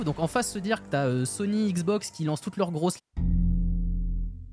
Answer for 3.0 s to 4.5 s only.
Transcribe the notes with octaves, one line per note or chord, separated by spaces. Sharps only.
E1 F2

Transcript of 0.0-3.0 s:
Donc en face, se dire que t'as euh, Sony, Xbox qui lancent toutes leurs grosses